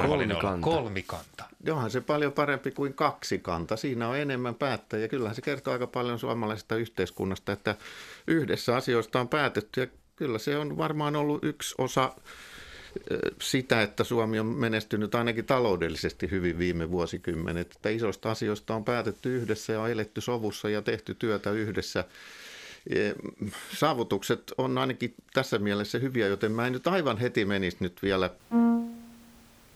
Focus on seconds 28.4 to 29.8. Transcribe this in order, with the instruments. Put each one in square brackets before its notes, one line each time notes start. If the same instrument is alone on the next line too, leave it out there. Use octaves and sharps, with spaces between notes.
[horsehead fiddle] A#3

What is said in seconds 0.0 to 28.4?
turvallinen. Kolmikanta. Kolmikanta. Onhan se paljon parempi kuin kaksi kanta. Siinä on enemmän päättäjiä. Kyllähän se kertoo aika paljon suomalaisesta yhteiskunnasta, että yhdessä asioista on päätetty. Ja kyllä se on varmaan ollut yksi osa sitä, että Suomi on menestynyt ainakin taloudellisesti hyvin viime vuosikymmenet. Että isoista asioista on päätetty yhdessä ja on eletty sovussa ja tehty työtä yhdessä. Saavutukset on ainakin tässä mielessä hyviä, joten mä en nyt aivan heti menisi nyt vielä